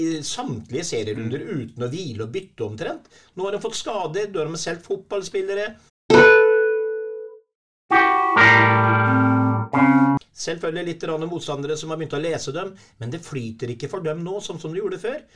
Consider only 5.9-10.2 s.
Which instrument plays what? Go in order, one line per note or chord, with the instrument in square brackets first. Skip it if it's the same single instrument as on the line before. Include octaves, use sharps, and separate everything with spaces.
[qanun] A4 B4
[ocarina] E4 [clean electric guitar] F#4 G4
[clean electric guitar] A2 G3 A#4
[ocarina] C4
[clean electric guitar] C#3 [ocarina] C4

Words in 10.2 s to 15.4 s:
Selvfølgelig litt motstandere som har begynt å lese dem, men det flyter ikke for dem nå, sånn som det gjorde før.